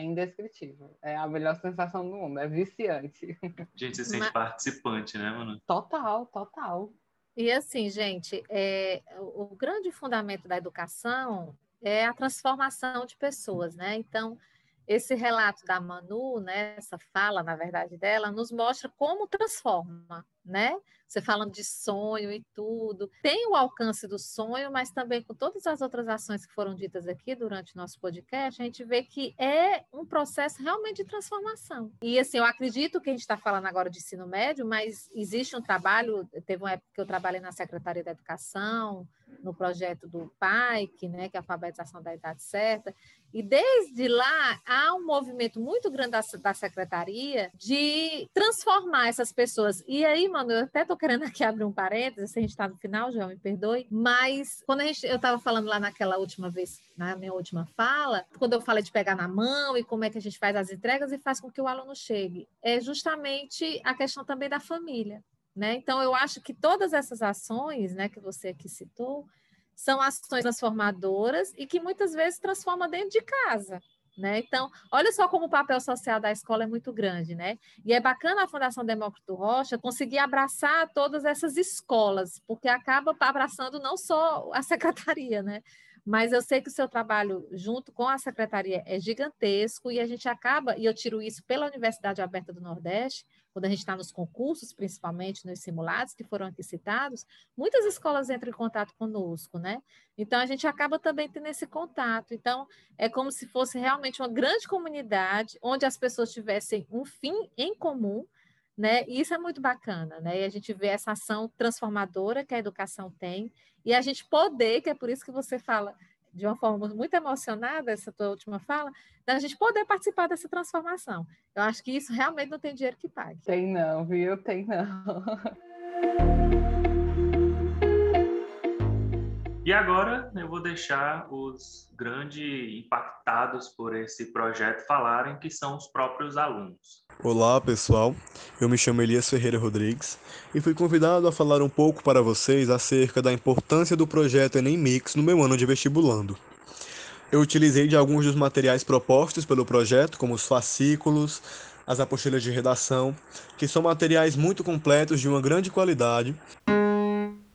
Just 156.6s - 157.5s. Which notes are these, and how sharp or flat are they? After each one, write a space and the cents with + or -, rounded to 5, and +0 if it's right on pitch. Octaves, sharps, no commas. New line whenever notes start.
G#3 -10